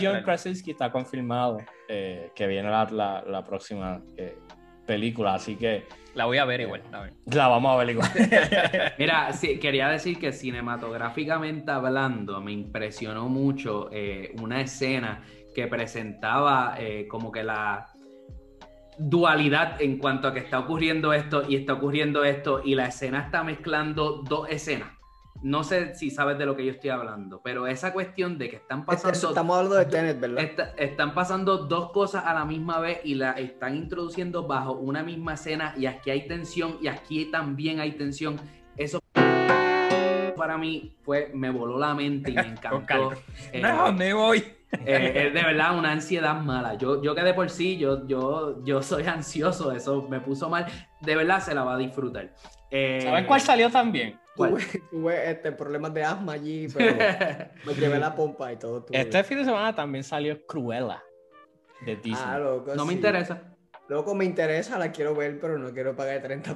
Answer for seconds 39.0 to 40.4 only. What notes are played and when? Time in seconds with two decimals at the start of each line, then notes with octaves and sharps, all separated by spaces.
39.16 C3 E3 A3 F#4
39.49 C2 D4 C5 F#5
39.90 G3 C#4